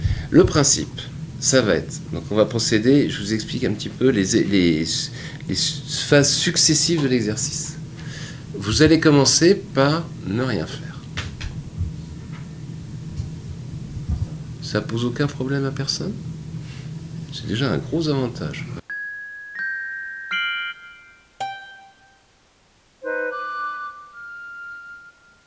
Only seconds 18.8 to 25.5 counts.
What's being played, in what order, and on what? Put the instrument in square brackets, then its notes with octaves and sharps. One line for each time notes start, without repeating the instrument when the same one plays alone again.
[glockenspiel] G#6
G6 A#6
F6 C7 D7 F#7 G7
[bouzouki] G5
[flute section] D#4 B4 C5
D6 F#6
F6